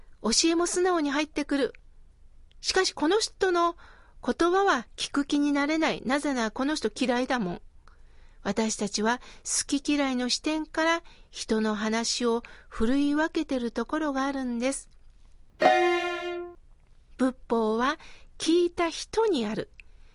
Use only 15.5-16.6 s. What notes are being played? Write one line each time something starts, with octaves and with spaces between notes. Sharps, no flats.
F4 D#5 F#5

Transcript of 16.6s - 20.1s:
仏法は聞いた人にある。